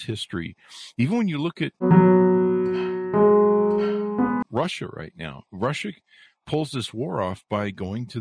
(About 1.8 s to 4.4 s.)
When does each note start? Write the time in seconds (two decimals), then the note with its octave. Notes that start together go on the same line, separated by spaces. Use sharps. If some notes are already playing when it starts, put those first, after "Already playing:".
Already playing: F#3 B3
1.91 F#3
3.13 G#3
4.18 B3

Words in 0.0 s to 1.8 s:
history, even when you look at